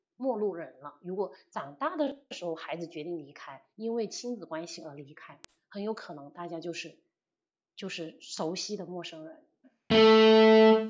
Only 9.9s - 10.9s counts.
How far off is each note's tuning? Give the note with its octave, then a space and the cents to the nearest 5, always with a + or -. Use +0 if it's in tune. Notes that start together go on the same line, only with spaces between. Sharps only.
A3 +0